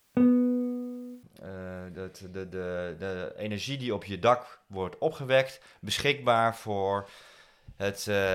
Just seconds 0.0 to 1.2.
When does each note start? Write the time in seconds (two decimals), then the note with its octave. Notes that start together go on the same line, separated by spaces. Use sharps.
0.17 B3